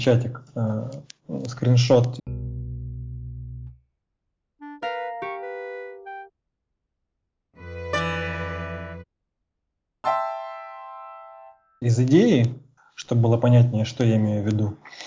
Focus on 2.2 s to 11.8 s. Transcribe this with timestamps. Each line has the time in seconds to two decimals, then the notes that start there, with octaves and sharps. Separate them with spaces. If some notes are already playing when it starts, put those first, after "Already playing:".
2.27 C2 B2
4.61 D4
4.82 A#4 B4 F5 A#6
5.22 G4 C#6
5.42 B4
6.06 G5
7.60 F2 B4
7.93 E3 D5
10.04 E5 G5 A5 C6 E6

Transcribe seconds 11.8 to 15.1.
из идеи, чтобы было понятнее, что я имею в виду.